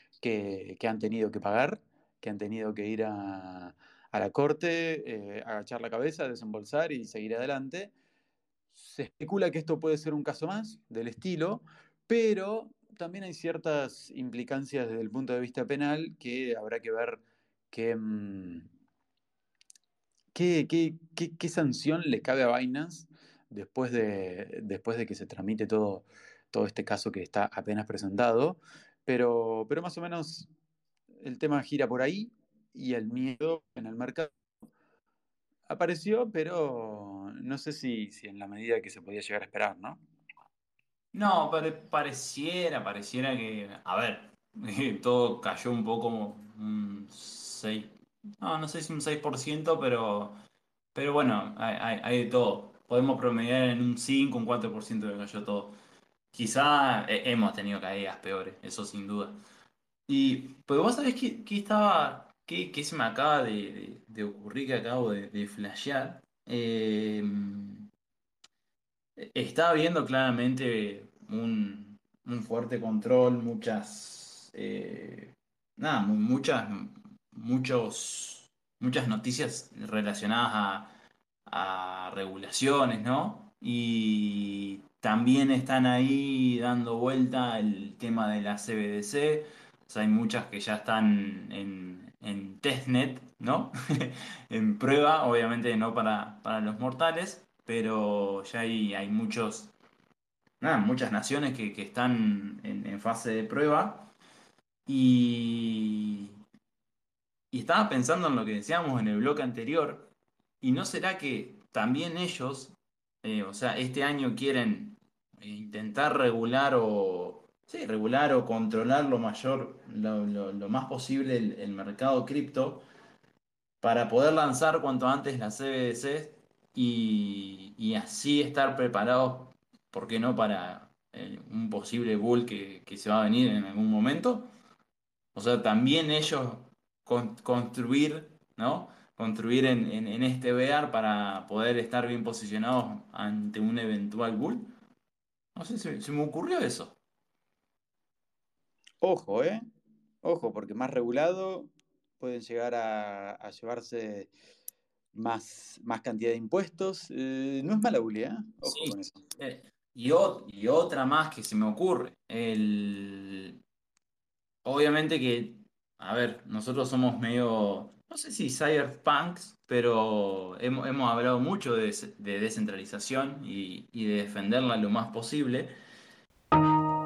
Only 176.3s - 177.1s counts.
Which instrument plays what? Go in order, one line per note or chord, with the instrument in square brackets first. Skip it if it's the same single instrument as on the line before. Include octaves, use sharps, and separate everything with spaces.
[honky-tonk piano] D#3 A#5 D#6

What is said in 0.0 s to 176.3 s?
que, que han tenido que pagar, que han tenido que ir a, a la corte, eh, agachar la cabeza, desembolsar y seguir adelante. Se especula que esto puede ser un caso más del estilo, pero también hay ciertas implicancias desde el punto de vista penal que habrá que ver qué, mm, qué, sanción le cabe a Binance después de, después de que se tramite todo, todo este caso que está apenas presentado. Pero, pero más o menos el tema gira por ahí y el miedo en el mercado apareció, pero no sé si, si en la medida que se podía llegar a esperar, ¿no? No, pare- pareciera, pareciera que, a ver, todo cayó un poco como un 6, no, no sé si un 6%, pero, pero bueno, hay, hay- hay de todo. Podemos promediar en un 5, un 4% que cayó todo. Quizá hemos tenido caídas peores, eso sin duda. Y, pero vos sabés que, estaba, que, que se me acaba de, de- de ocurrir, que acabo de, flashear. Eh, Estaba viendo claramente un, un fuerte control, muchas, eh, nada, mu- muchas, muchos, muchas noticias relacionadas a, a regulaciones, ¿no? Y también están ahí dando vuelta el tema de la CBDC. Hay muchas que ya están en, testnet, ¿no? En prueba, obviamente no para, para los mortales, pero ya hay, hay muchos, muchas naciones que, que están en, fase de prueba. Y, estaba pensando en lo que decíamos en el bloque anterior, ¿y no será que también ellos, eh, o sea, este año quieren intentar regular o, sí, regular o controlar lo mayor, lo, más posible el, el mercado cripto para poder lanzar cuanto antes la CBDC y, y así estar preparados, ¿por qué no?, para eh, un posible bull que, que se va a venir en algún momento? O sea, también ellos con- construir, ¿no? construir en, en, en este VR para poder estar bien posicionados ante un eventual bull. No sé, se, se me ocurrió eso. Ojo, ¿eh? Ojo, porque más regulado pueden llegar a, a llevarse más, más cantidad de impuestos. Eh, no es mala bully, ¿eh? Ojo Sí. con eso. Eh, y, y otra más que se me ocurre. El, obviamente que, a ver, nosotros somos medio, no sé si cyberpunks, pero hemos, hemos hablado mucho de, de descentralización y, y de defenderla lo más posible.